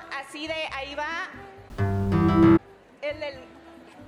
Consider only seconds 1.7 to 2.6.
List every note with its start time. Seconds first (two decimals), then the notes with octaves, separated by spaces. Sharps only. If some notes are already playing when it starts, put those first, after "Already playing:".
1.78 G2
2.12 E2
2.28 E4
2.42 B1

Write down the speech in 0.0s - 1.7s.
así de ahí va